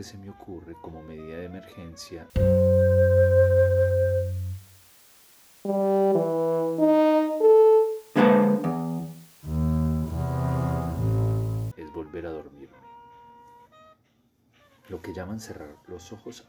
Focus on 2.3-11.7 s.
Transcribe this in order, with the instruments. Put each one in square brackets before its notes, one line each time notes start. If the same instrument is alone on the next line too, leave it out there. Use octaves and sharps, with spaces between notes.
[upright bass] F#2 [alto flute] C5
[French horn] G3
E3
D#4
A4
[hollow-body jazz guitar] D3 G#3 A#3 B4 C5 A5
E2
[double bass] D#2
E2 C3
A1